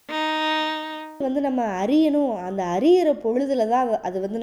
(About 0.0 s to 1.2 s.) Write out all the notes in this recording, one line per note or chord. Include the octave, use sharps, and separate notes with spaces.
D#4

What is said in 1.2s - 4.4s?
வந்து நம்ம அறியணும். அந்த அறியிற பொழுதுல தான் அது வந்து